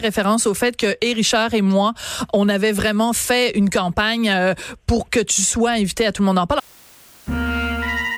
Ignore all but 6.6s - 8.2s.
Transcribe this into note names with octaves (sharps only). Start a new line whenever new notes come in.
D2 A#3 B3
A#5 B5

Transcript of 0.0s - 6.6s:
référence au fait que et Richard et moi, on avait vraiment fait une campagne pour que tu sois invité à tout le monde en parle.